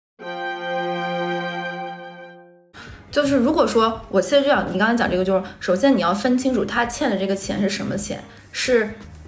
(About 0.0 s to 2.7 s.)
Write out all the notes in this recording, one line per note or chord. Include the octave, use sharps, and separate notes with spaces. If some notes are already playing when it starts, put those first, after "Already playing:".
F3 G5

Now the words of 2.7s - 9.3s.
就是如果说我现在这样，你刚才讲这个，就是首先你要分清楚他欠的这个钱是什么钱，是。